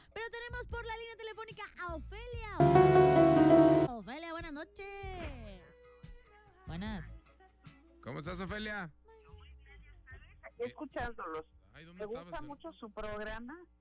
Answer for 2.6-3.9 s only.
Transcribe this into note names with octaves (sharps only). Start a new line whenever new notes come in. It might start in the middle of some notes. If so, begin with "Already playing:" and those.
Already playing: D2 C#3 E3 G3 E4 F4
F#4
F#4
E4
D#4
E4
D#4